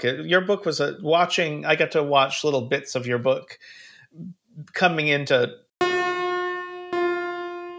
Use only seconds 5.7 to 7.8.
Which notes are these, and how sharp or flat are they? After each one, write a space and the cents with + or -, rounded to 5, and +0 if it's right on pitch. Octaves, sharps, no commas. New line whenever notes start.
F4 +45
F4 +5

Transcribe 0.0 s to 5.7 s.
Your book was a watching. I got to watch little bits of your book coming into